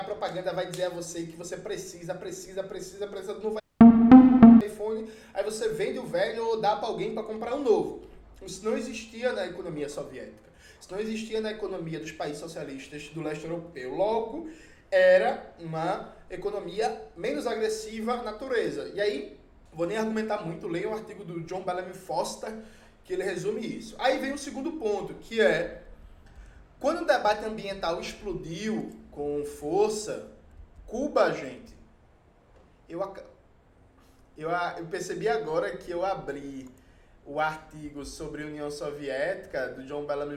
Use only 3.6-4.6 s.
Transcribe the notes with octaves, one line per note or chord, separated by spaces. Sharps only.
A#3
C4
A#3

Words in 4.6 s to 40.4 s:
iPhone. Aí você vende o velho ou dá para alguém para comprar um novo. Isso não existia na economia soviética. Isso não existia na economia dos países socialistas do leste europeu. Logo, era uma economia menos agressiva à natureza. E aí, vou nem argumentar muito, leia um artigo do John Bellamy Foster, que ele resume isso. Aí vem o segundo ponto, que é quando o debate ambiental explodiu com força, Cuba, gente, eu, eu, eu percebi agora que eu abri o artigo sobre a União Soviética do John Bellamy